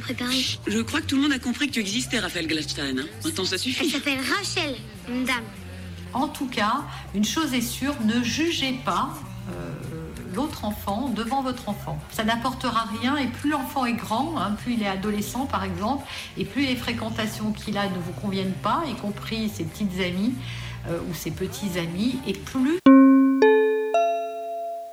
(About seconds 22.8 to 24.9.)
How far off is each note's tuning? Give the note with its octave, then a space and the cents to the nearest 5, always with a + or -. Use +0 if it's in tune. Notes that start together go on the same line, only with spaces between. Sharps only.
C4 +45
A4 -25
F5 -45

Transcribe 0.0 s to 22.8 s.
préparer. Je crois que tout le monde a compris que tu existais, Raphaël Gladstein. Hein Maintenant, ça Elle suffit. s'appelle Rachel, une dame. En tout cas, une chose est sûre, ne jugez pas euh, l'autre enfant devant votre enfant. Ça n'apportera rien et plus l'enfant est grand, hein, plus il est adolescent par exemple, et plus les fréquentations qu'il a ne vous conviennent pas, y compris ses petites amies euh, ou ses petits amis, et plus